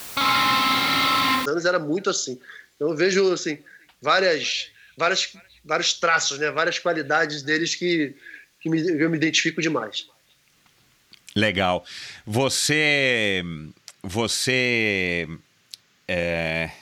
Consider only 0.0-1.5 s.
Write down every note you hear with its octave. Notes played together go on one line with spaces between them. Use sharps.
C4 C#4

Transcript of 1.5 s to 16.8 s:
anos, era muito assim. Então eu vejo, assim, várias, várias vários traços, né, várias qualidades deles que, que me, eu me identifico demais. Legal. Você. Você. É,